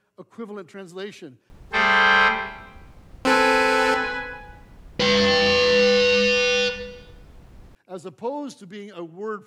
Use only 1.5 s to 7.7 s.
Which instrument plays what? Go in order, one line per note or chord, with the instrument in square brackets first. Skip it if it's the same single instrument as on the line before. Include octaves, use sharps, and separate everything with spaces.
[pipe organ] G3 A3 G#4 A4 C5 G5
[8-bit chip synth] C4 A4 [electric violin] B4 G#5
[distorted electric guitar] B4 G5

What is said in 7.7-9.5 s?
as opposed to being a word